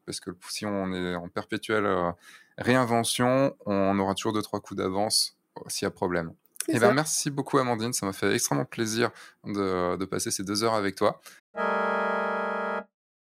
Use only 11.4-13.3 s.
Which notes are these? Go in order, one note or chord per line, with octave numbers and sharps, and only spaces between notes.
G3 A3 A#4 D#5 E5 G#5